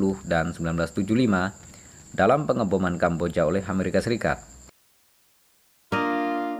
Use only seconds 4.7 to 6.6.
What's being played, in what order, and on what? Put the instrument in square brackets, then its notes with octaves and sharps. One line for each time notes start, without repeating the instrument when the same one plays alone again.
[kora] A#3 D#5 [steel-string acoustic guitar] D4 [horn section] F4